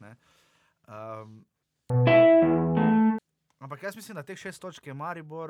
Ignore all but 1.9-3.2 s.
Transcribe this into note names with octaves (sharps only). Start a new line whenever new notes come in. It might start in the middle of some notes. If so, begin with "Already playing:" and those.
Already playing: B2
E4 E5
E2
A3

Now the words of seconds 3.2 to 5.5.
Ampak jaz mislim, da teh šest točk je Maribor.